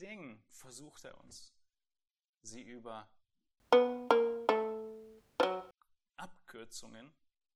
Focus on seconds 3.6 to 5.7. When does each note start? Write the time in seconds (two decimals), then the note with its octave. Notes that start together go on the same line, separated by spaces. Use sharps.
3.72 B3
4.11 A#3
4.49 A3
5.40 F3
5.43 F#3